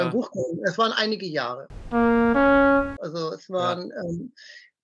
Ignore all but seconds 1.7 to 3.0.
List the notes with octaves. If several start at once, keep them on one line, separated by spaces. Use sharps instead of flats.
A#3
C#4